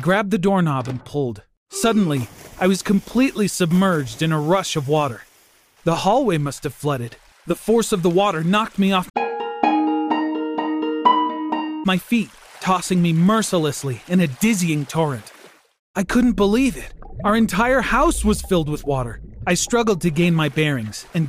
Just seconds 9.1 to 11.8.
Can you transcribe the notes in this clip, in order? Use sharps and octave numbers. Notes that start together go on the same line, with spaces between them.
A#4 G#5
A#4
D#4 G#5
A#4
D#4 A#5
A#4
D#4 A#5
A#4
D#4 B5
D#4
D#4 A#5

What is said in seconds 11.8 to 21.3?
my feet, tossing me mercilessly in a dizzying torrent. I couldn't believe it. Our entire house was filled with water. I struggled to gain my bearings and